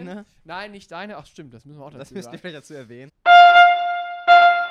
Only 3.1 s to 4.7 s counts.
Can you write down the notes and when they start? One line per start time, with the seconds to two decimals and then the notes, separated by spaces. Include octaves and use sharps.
3.27 F5
4.29 F5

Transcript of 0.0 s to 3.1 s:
meine. Nein, nicht deine. Ach stimmt, das müssen wir auch Das dazu müsst ihr vielleicht dazu erwähnen.